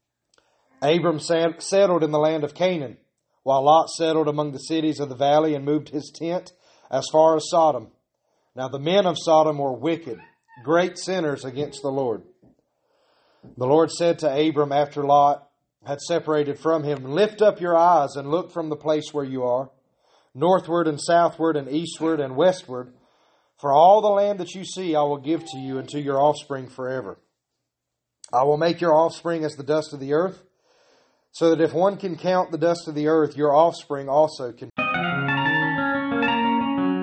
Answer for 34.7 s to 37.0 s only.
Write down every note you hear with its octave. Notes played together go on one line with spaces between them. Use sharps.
C4 D#5
F3 F#5
F5
C#3
C#4 A5
A#5
D#3 A5
C#4
C#4
C#4
A#3
A5
A#3 A#5
C#4
C#4
F#3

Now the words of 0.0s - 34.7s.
Abram settled in the land of Canaan, while Lot settled among the cities of the valley and moved his tent as far as Sodom. Now the men of Sodom were wicked, great sinners against the Lord. The Lord said to Abram after Lot had separated from him, Lift up your eyes and look from the place where you are, northward and southward and eastward and westward. For all the land that you see I will give to you and to your offspring forever. I will make your offspring as the dust of the earth, so that if one can count the dust of the earth, your offspring also can